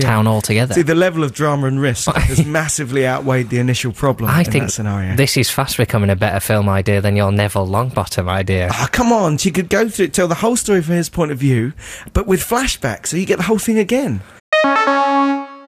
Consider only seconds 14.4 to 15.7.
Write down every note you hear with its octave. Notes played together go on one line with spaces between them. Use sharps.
D#5
C#4
A4
C#4